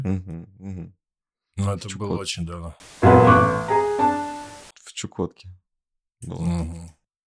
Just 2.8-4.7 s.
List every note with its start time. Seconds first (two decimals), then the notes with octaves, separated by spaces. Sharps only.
3.02 E1 A#2 F#3 B3 B4
3.27 A1 C#6 D6 F#6
3.68 G#4 A#5
3.99 D4 A5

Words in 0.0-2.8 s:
Мгм. Ну, это Чукот. было очень давно.